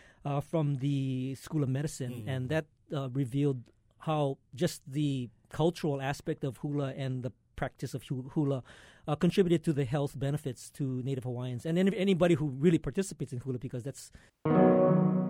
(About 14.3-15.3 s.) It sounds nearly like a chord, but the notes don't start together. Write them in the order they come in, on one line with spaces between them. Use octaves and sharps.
D#3 B3 F#3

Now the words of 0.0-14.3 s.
uh, from the School of Medicine, mm. and that uh, revealed how just the cultural aspect of hula and the practice of hula uh, contributed to the health benefits to Native Hawaiians and anybody who really participates in hula because that's